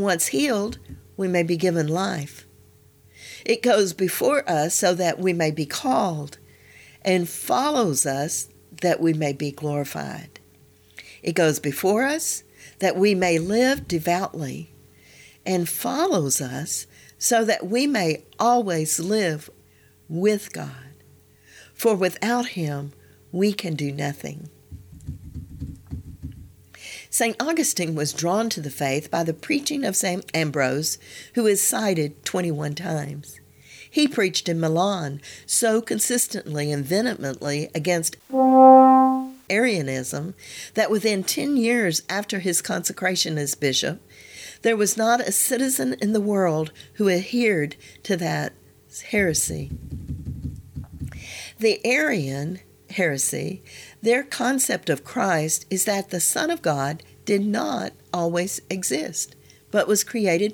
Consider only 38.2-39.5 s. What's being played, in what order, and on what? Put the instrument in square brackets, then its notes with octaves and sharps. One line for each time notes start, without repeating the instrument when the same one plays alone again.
[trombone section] C4